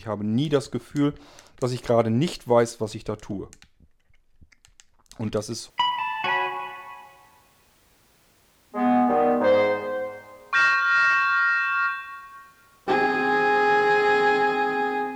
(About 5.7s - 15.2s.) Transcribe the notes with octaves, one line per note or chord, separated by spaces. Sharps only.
B5
A5
F#4 C#5 G#5 B5
G#3 B3
D#3 G3 B3
G#2 C5
C#6 F6 G6 A#6 E7
C4 G#4